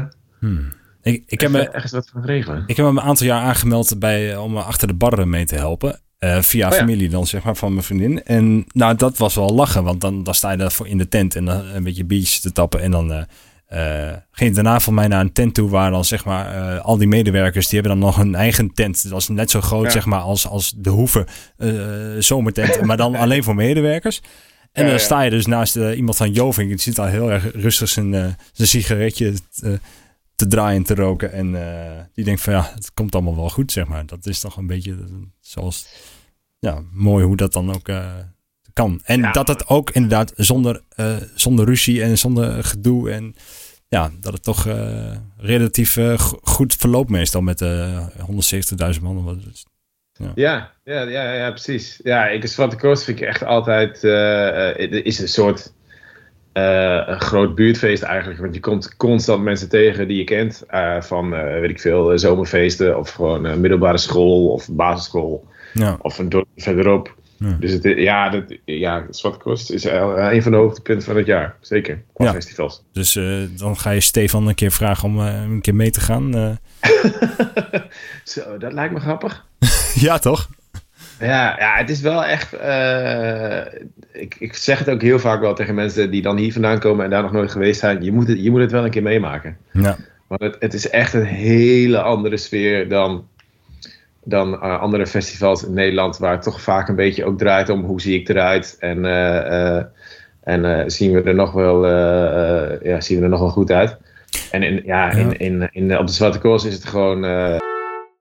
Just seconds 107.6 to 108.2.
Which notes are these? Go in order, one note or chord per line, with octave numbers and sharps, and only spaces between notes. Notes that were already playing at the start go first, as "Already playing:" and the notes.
Already playing: F#4 A4